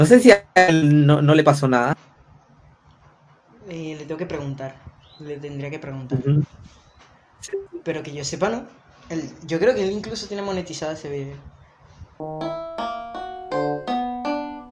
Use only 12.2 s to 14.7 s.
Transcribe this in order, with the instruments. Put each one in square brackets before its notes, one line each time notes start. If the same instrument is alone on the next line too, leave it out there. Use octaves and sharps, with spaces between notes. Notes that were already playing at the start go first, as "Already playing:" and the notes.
Already playing: [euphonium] D#3
[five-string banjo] E4
A#3
F#4
[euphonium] D3 [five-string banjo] C5
[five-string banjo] B3
D4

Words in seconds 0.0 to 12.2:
sé si a él no, no le pasó nada. Eh, le tengo que preguntar, le tendría que preguntar. Pero que yo sepa, ¿no? Yo creo que él incluso tiene monetizado ese video.